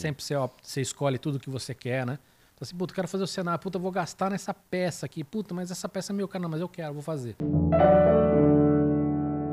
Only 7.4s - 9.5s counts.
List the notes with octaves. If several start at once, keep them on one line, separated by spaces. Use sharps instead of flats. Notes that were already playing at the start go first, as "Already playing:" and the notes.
Already playing: E2 D3 F#3 A3
E2
E5
F#3 D5 F#5
A3
D3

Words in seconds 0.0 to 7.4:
sempre você, ó, você escolhe tudo que você quer, né? Assim, puta, eu quero fazer o cenário, puta, eu vou gastar nessa peça aqui, puta, mas essa peça é meu, cara, não, mas eu quero, vou fazer.